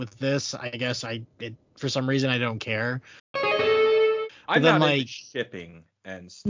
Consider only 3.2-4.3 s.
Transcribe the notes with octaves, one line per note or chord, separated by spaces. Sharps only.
C#5
G#4
D#5
A4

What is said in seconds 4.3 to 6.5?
I'm then, not like- shipping and stuff.